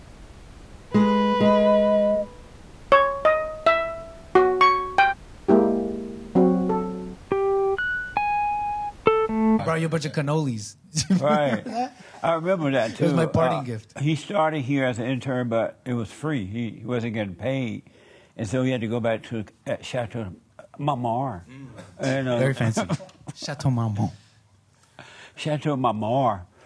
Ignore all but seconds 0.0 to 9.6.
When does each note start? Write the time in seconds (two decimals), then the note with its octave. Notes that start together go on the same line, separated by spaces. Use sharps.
0.94 G#3 B4
1.40 G#3 D#5
2.92 C#5
3.25 D#5
3.66 E5
4.35 F#4
4.61 C#6
4.98 G5
5.48 G#3 A#3 E4 G4
6.35 F#3 C4 F#4
6.69 A4
7.32 G4
7.78 F#6
8.17 G#5
9.07 A4
9.29 A3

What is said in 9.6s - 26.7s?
I brought you a bunch of cannolis. right. I remember that too. was my parting Uh, gift. He started here as an intern, but it was free. He, he wasn't getting paid, and so he had to go back to at Chateau Mamar. And, uh, Very fancy. Chateau Marmont. Chateau Marmont.